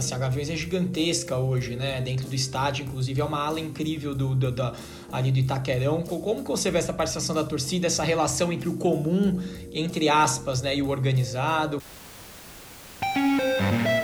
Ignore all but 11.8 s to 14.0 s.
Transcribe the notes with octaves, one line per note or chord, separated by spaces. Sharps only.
G5
C#4
C5
G2
A#2
E5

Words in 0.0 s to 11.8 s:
Assim, a Gaviões é gigantesca hoje, né? Dentro do estádio, inclusive é uma ala incrível do, do, ali do Itaquerão. Como que você vê essa participação da torcida, essa relação entre o comum, entre aspas, né, e o organizado?